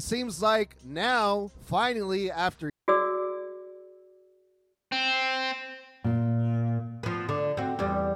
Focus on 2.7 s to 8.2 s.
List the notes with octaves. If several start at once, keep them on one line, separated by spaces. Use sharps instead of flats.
F#4 G#4 D5 E6
C4
A#2
F3 B3
D3
C4 F#4
E2 G3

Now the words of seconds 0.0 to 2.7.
seems like now, finally, after